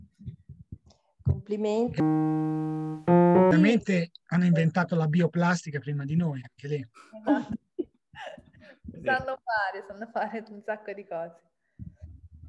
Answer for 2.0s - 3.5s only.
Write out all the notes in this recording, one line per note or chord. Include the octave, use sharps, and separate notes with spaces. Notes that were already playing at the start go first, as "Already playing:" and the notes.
Already playing: D#3
F3
F#3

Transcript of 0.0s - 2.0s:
Complimenti.